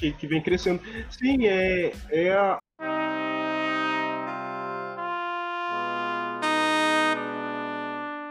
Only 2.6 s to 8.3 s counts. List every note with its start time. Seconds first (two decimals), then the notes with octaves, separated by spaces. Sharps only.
2.81 C3 G3 C4 D#4
4.26 F4
4.98 F4
5.70 B2 G#3 B3
6.42 D#4
7.14 D4